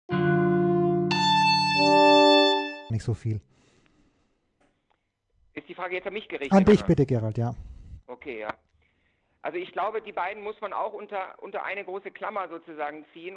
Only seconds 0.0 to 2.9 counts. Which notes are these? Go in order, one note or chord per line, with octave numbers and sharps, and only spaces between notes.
F#2 D3 F#3 F4
A5
D4 G4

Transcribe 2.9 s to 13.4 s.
nicht so viel. Ist die Frage jetzt an mich gerichtet? An dich bitte, Gerald, ja. Okay, ja. Also ich glaube, die beiden muss man auch unter, unter eine große Klammer sozusagen ziehen.